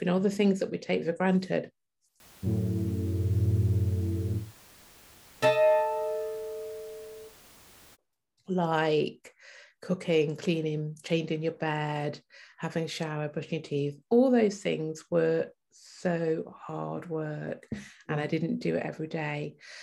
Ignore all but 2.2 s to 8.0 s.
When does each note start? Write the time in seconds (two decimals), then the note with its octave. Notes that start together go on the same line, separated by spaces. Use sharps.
2.42 F#2 A2
5.42 A4 D#5 A5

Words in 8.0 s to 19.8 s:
like cooking, cleaning, changing your bed, having a shower, brushing your teeth, all those things were so hard work and I didn't do it every day.